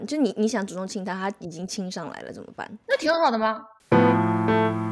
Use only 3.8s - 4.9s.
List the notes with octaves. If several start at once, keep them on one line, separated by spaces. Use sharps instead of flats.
A2 F3 B3
A3